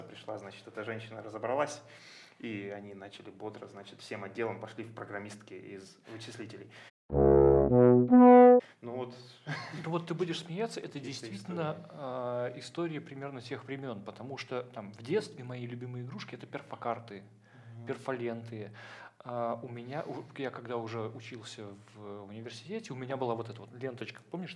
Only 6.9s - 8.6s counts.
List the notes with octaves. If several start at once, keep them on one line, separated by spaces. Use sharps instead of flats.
C#2
B2
B3